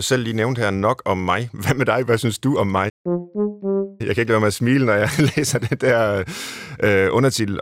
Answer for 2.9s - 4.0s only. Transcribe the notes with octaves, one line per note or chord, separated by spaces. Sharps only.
F3
G#3
G3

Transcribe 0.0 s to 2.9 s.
selv lige nævnte her, Nok om mig. Hvad med dig? Hvad synes du om mig?